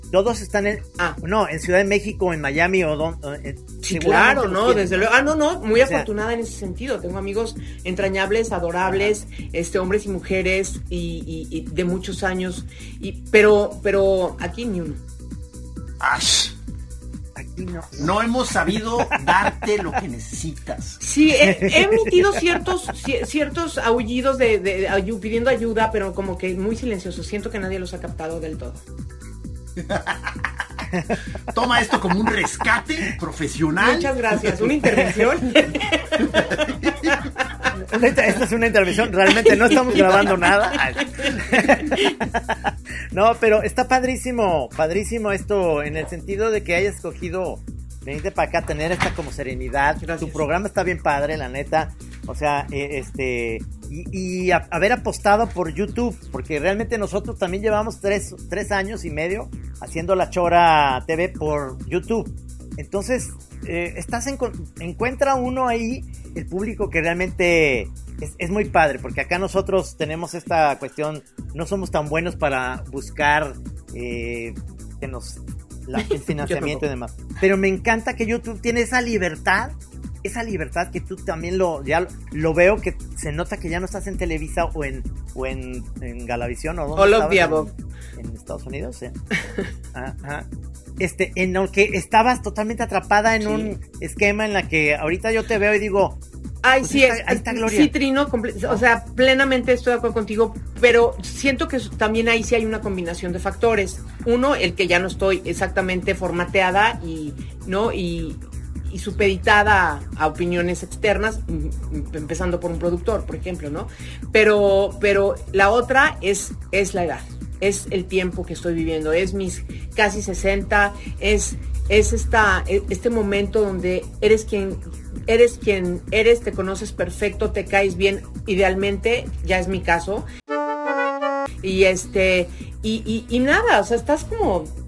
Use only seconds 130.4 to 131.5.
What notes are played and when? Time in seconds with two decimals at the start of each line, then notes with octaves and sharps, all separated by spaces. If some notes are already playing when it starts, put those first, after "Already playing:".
130.49 D4 A4
130.67 A4
130.85 C#4 B4
130.97 B4
131.04 C#5
131.21 C#4 D5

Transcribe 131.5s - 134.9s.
y este, y, y, nada, o sea, estás como